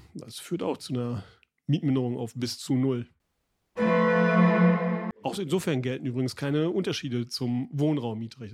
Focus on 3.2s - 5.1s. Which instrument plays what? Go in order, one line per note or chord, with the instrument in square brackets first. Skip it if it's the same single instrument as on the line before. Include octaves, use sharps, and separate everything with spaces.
[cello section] F3 A3 [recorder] B4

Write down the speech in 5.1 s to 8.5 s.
Auch insofern gelten übrigens keine Unterschiede zum Wohnraummietrecht.